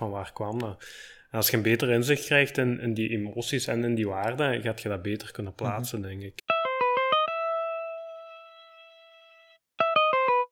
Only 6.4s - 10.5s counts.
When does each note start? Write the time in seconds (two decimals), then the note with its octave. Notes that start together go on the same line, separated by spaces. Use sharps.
6.50 E5
6.65 C5
6.81 B4
6.97 C5
7.12 D#5
7.28 E5
9.80 E5
9.96 D#5
10.13 C5
10.28 B4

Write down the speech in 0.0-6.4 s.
Van waar kwam dat? En als je een beter inzicht krijgt in, in die emoties en in die waarden, gaat je dat beter kunnen plaatsen, denk ik.